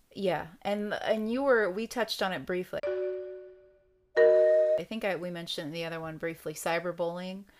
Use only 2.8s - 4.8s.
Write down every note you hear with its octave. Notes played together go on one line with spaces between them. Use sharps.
F#4 D5
F#4 A#4 D#5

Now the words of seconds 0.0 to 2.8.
Yeah, and and you were we touched on it briefly.